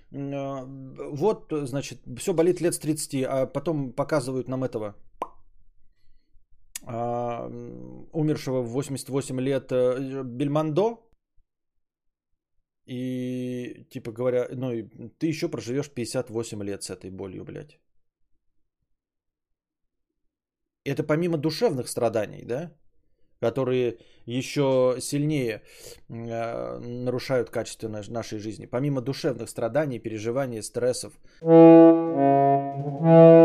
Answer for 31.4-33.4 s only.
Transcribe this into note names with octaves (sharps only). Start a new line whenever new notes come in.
E3
C#3
C#3
D3
C#3
E3